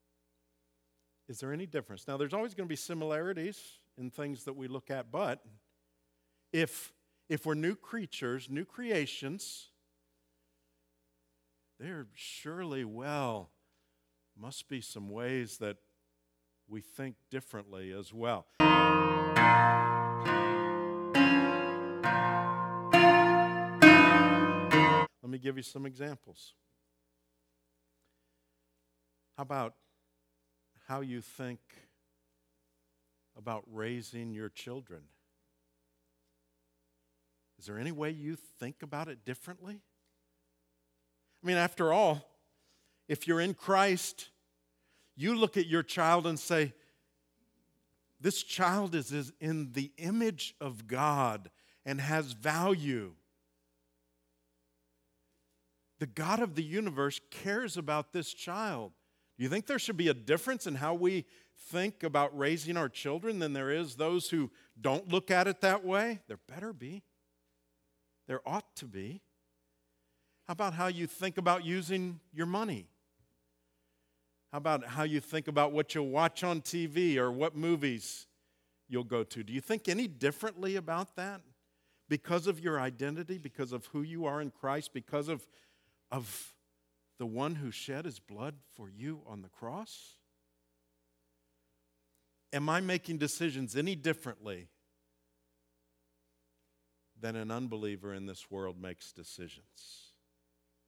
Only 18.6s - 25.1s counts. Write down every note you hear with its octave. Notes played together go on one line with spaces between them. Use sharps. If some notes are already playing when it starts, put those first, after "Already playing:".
Already playing: F2 D#3 D#4
A#2 F3
G#2 F3
G2 F3 C#4
A#2 F3
A#2 F3 F4
G2 F3 D#4
F2 D#3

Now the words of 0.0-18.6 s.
Is there any difference? Now, there's always going to be similarities in things that we look at, but if, if we're new creatures, new creations, there surely well must be some ways that we think differently as well.